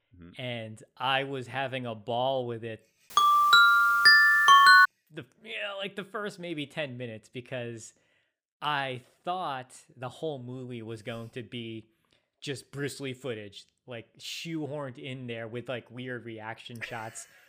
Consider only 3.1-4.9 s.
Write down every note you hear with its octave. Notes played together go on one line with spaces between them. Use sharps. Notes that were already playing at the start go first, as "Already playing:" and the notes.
D6
F6
A6
C#6
F#6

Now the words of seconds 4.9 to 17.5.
The yeah, like the first maybe ten minutes because I thought the whole movie was going to be just Bruce Lee footage, like shoehorned in there with like weird reaction shots,